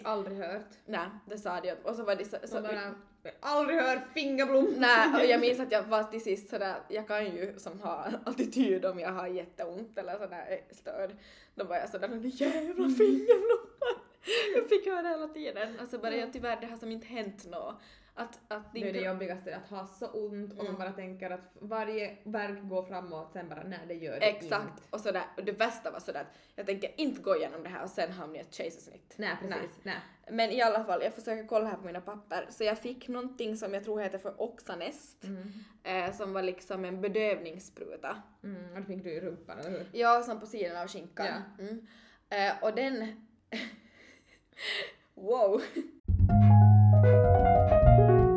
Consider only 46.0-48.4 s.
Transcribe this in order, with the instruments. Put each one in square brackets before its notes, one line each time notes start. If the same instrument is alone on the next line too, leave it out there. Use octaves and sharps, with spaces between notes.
[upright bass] F2
F#2
[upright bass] G#2 [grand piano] F5
[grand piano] G#5
F#5
D#5
B4
D#5
[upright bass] F#2 [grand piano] F5
[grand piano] F#5
[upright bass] F#2
[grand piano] F5
[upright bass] F#2 [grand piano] D#5
[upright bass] G#2 [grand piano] D#5
[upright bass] B2
[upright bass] A#2 [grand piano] F5
[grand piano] G#4
F#4
[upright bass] F3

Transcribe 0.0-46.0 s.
Aldrig hört. Nej, det sa de och så var de så, så Så bara, aldrig hört fingerblom. Nej, och jag minns att jag var till sist sådär, jag kan ju som ha attityd om jag har jätteont eller sådär störd. Då var jag sådär, den jävla fingerblomman! Jag fick höra hela tiden. Och så bara, ja, tyvärr det har som inte hänt något. Att, att din Det är det jobbigaste, att ha så ont och Mm. man bara tänker att varje verk går framåt, sen bara nej det gör det Exakt, inte. och sådär, och det värsta var sådär att jag tänker inte gå igenom det här och sen hamna i ett kejsarsnitt. Nej precis, nej. Men i alla fall, jag försöker kolla här på mina papper, så jag fick någonting som jag tror heter för Oxanest, eh, som var liksom en bedövningsspruta. Mm, och det fick du i rumpan, eller hur? Ja, som på sidan av skinkan. Ja. Mm. Eh, och den... wow!